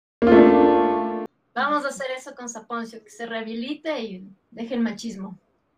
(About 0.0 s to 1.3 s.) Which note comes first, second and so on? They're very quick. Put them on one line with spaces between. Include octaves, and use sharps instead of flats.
A#3 F4 A3 D4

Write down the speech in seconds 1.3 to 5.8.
Vamos, a hacer eso con Saponcio, que se rehabilite y deje el machismo.